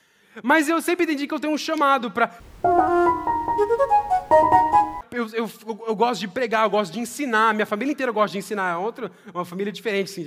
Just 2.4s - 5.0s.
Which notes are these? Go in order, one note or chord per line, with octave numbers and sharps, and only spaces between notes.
F#4 F5
F4
D#4 F#5
F4
B5
A#5
A#5
G#4
A#4
C#5
G#5
F#5
D#5 A#5
B5
F#5 A#5
G#5 B5